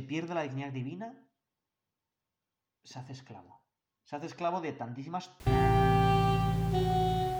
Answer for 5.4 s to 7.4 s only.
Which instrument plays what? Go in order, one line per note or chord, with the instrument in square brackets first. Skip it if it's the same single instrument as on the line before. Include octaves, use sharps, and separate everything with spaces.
[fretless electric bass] A1 C3 [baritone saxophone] G4
[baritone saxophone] F#4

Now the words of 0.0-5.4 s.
pierde la dignidad divina, se hace esclavo. Se hace esclavo de tantísimas